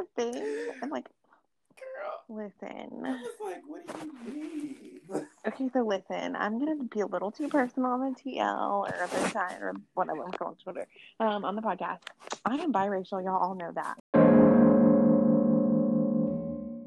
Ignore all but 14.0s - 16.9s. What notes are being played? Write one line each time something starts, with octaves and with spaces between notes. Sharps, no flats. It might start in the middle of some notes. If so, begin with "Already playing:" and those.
E3 G#3 A#3 D4 C5 C#5